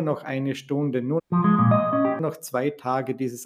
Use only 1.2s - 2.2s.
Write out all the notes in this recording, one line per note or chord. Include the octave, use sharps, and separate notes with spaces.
F3
G#3
A#2
D#5
C#4
G4